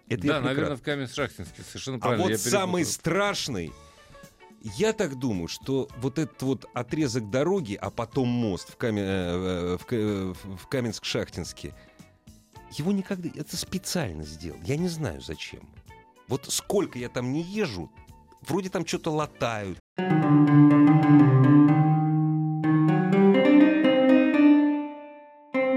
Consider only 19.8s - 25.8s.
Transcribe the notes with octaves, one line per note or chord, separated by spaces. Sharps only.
F#3
D#3
D3
D3
D3
D#3
D3
C3
D3
D#3
D#3
F#3
G3
C4
D4
D#4
C4
D#4
D4
C4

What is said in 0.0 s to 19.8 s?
Это Да, наверное, в Камень-Шахтинске, совершенно а правильно. вот я самый страшный, я так думаю, что вот этот вот отрезок дороги, а потом мост в, Каме- э, в, Ка- в Каменск-Шахтинске, его никогда... Это специально сделал. Я не знаю, зачем. Вот сколько я там не езжу, вроде там что-то латают.